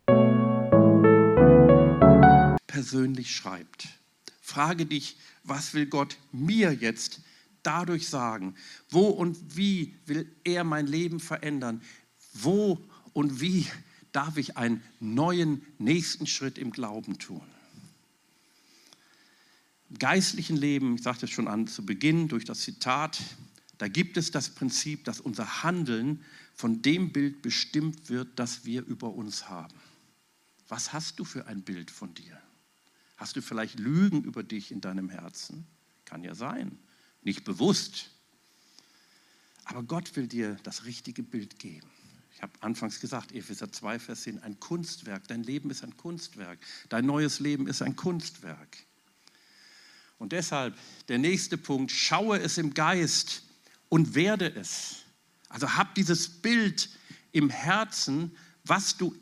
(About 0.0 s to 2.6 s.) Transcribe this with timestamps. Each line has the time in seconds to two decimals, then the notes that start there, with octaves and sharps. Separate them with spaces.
0.08 B2 A3 C#5
0.72 A2 E3 G#3 C#5
1.04 A4
1.37 D2 C#3 E3 B3 B4
1.69 C#5
2.01 D2 C#3 F#3 A3 E5
2.23 F#5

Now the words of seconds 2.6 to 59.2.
persönlich schreibt. Frage dich, was will Gott mir jetzt dadurch sagen? Wo und wie will er mein Leben verändern? Wo und wie darf ich einen neuen nächsten Schritt im Glauben tun? Im geistlichen Leben, ich sagte es schon an zu Beginn durch das Zitat, da gibt es das Prinzip, dass unser Handeln von dem Bild bestimmt wird, das wir über uns haben. Was hast du für ein Bild von dir? Hast du vielleicht Lügen über dich in deinem Herzen? Kann ja sein. Nicht bewusst. Aber Gott will dir das richtige Bild geben. Ich habe anfangs gesagt, Epheser 2, Vers 10, ein Kunstwerk. Dein Leben ist ein Kunstwerk. Dein neues Leben ist ein Kunstwerk. Und deshalb der nächste Punkt, schaue es im Geist und werde es. Also hab dieses Bild im Herzen, was du